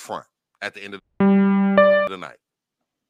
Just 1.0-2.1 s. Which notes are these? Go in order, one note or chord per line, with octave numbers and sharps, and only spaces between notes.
G3
D5